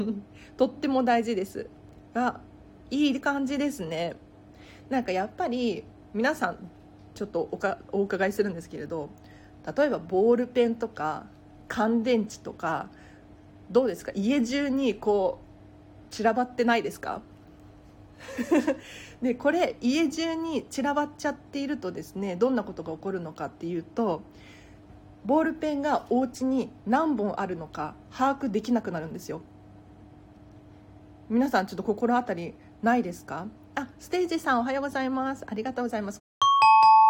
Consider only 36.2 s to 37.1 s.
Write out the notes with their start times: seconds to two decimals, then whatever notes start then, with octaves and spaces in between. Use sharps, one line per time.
36.42 C#6
36.62 A5
36.83 A5